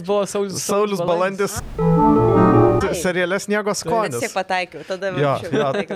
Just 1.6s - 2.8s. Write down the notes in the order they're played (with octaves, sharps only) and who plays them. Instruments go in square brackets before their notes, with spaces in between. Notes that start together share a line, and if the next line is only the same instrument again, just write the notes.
[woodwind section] E3 [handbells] A4
[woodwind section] A3 D4
[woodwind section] A#2 [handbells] A4
[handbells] G4
[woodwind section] F#3 A3 C4 D#4
[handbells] F#4
[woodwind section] A#2 [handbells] G#4